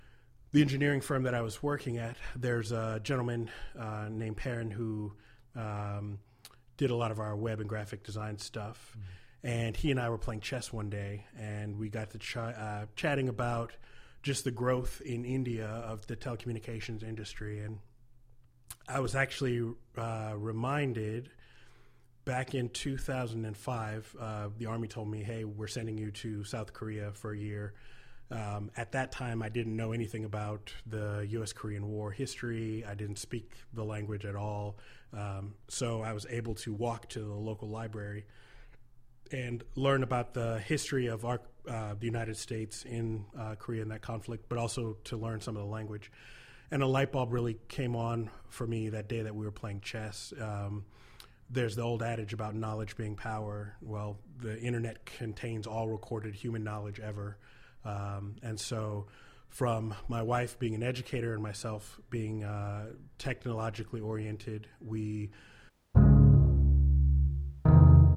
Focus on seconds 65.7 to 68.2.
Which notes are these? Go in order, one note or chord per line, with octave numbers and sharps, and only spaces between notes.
B1 G#2 C#3 G#3
C#2
E2 C3 D#3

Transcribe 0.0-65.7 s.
the engineering firm that I was working at, there's a gentleman uh, named Perrin who um, did a lot of our web and graphic design stuff. And he and I were playing chess one day, and we got to ch- uh, chatting about just the growth in India of the telecommunications industry. And I was actually uh, reminded back in 2005, uh, the Army told me, hey, we're sending you to South Korea for a year. Um, at that time, I didn't know anything about the U.S. Korean War history. I didn't speak the language at all. Um, so I was able to walk to the local library and learn about the history of our, uh, the United States in uh, Korea in that conflict, but also to learn some of the language. And a light bulb really came on for me that day that we were playing chess. Um, there's the old adage about knowledge being power. Well, the internet contains all recorded human knowledge ever. Um, and so, from my wife being an educator and myself being uh, technologically oriented, we